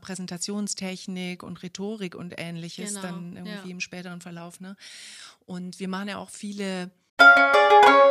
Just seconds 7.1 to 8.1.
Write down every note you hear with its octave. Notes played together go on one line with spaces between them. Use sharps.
C#4 F5
C#4
G#4 D5
G#4
B4
C#4 C#5